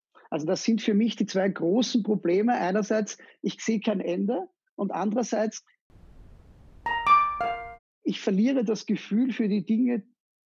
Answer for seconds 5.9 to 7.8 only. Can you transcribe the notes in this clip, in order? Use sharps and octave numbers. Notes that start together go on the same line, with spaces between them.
A#5
D6
F5